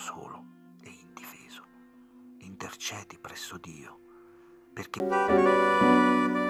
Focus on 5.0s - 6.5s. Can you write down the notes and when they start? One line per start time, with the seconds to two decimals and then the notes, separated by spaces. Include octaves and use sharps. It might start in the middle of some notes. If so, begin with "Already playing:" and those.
Already playing: G3 C#4 F#4
5.11 G4 B4
5.28 G3 C#4 F#4 D5
5.37 C#5
5.45 B4 D5
5.81 F#3 B3 D4
6.34 D5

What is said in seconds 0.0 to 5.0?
solo e indifeso intercedi presso Dio perché